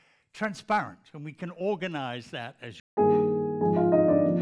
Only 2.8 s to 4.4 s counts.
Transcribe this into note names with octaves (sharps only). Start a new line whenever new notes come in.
G2 D#3 G3 A#3 G#4 G#5
G#2 F3 G#3 G#4 G#5
F4 F5
D#4 D#5
D4 D5
F3 A#3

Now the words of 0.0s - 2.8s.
transparent. And we can organize that as